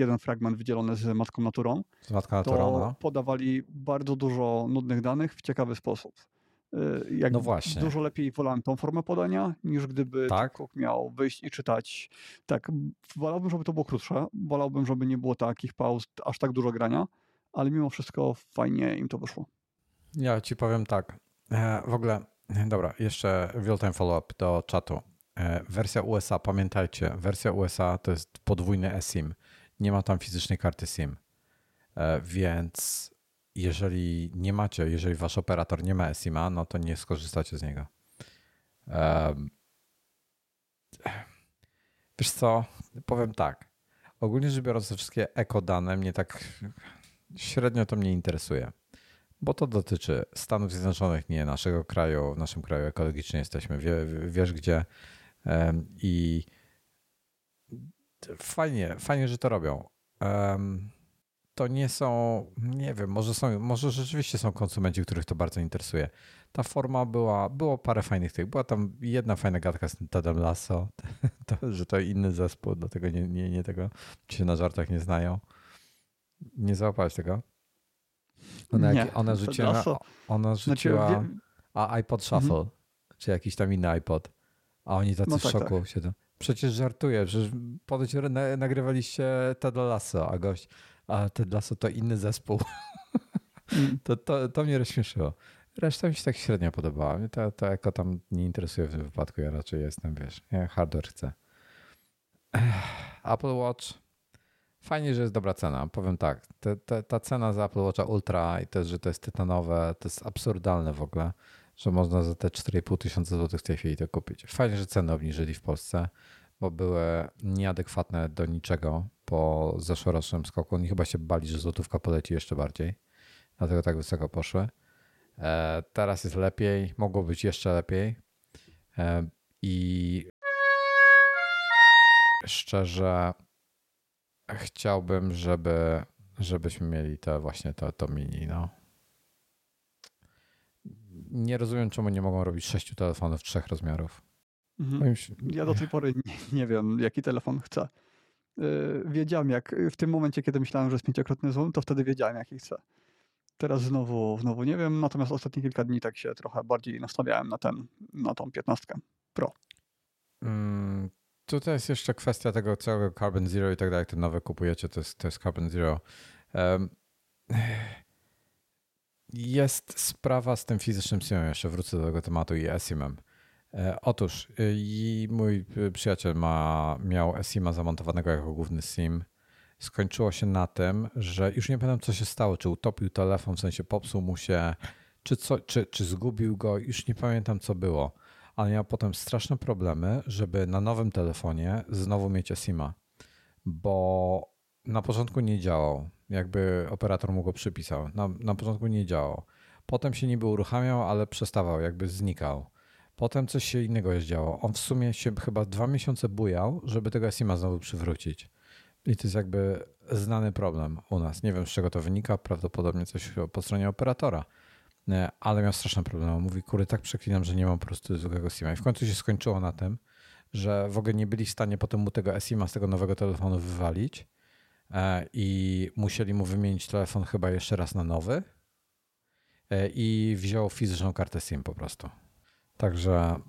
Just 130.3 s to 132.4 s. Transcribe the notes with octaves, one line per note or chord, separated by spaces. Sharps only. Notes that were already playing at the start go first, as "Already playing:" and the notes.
C#5
F5
A#5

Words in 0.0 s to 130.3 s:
jeden fragment wydzielony z matką naturą, Z Matka to Naturalna? podawali bardzo dużo nudnych danych w ciekawy sposób. Y, Jak No właśnie. Dużo lepiej wolałem tą formę podania, niż gdyby Tak? Miał wyjść i czytać. Tak, wolałbym, żeby to było krótsze, wolałbym, żeby nie było takich pauz, aż tak dużo grania, ale mimo wszystko fajnie im to wyszło. Ja ci powiem tak. E, W ogóle, dobra, jeszcze real-time follow-up do czatu. E, Wersja USA, pamiętajcie, wersja USA to jest podwójny eSIM. Nie ma tam fizycznej karty SIM. E, Więc jeżeli nie macie, jeżeli wasz operator nie ma eSIM-a, no to nie skorzystacie z niego. Wiesz co, powiem tak. Ogólnie rzecz biorąc, te wszystkie ekodane mnie tak średnio to mnie interesuje bo to dotyczy Stanów Zjednoczonych, nie naszego kraju. W naszym kraju ekologicznie jesteśmy, wie, wiesz gdzie. I fajnie, fajnie, że to robią. To nie są, nie wiem, może są, może rzeczywiście są konsumenci, których to bardzo interesuje. Ta forma była, było parę fajnych tych. Była tam jedna fajna gadka z tym Tedem Lasso, to, że to inny zespół, dlatego nie, nie, nie tego ci się na żartach nie znają. Nie załapałeś tego? Ona, Nie, jak, ona rzuciła, ona Znaczy, rzuciła a iPod Shuffle, czy jakiś tam inny iPod, a oni tacy No w tak, szoku siedzą. Przecież żartuję, że ponoć na, nagrywaliście Ted Lasso, a gość, a Ted Lasso to inny zespół. Mm. To, to, to mnie rozśmieszyło. Reszta mi się tak średnio podobała. Mnie to, to eko tam nie interesuje w tym wypadku. Ja raczej jestem, wiesz, ja hardware chcę. Apple Watch. Fajnie, że jest dobra cena. Powiem tak, te, te, ta cena za Apple Watcha Ultra i też, że to jest tytanowe, to jest absurdalne w ogóle, że można za te 4,5 tysiąca złotych w tej chwili to kupić. Fajnie, że ceny obniżyli w Polsce, bo były nieadekwatne do niczego po zeszłorocznym skoku. Oni chyba się bali, że złotówka poleci jeszcze bardziej, dlatego tak wysoko poszły. E, teraz jest lepiej, mogło być jeszcze lepiej. E, I